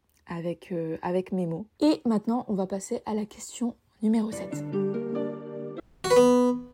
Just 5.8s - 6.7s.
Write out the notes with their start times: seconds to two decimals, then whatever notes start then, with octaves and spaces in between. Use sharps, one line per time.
6.04 F#4
6.11 B4
6.17 B3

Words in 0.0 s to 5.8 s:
avec, euh, avec mes mots. Et maintenant, on va passer à la question numéro 7.